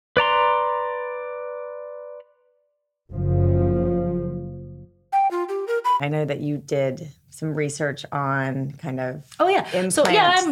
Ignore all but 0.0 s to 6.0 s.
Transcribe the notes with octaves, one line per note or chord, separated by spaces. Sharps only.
B4 D5 A#5 C6
F#1 F3
G5
F4
G4
A#4
B5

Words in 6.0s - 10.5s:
I know that you did some research on kind of oh yeah so yeah i'm